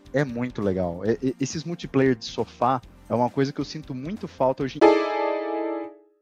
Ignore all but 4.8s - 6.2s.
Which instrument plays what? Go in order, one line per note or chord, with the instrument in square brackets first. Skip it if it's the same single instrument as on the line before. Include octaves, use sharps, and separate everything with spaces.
[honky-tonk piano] D#4 E4 G#4 A4 D5 G#5